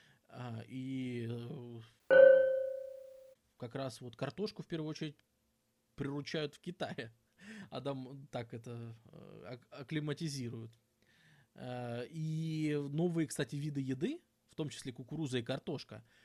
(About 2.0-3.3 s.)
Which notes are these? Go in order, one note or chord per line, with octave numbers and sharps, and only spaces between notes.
C5 C#5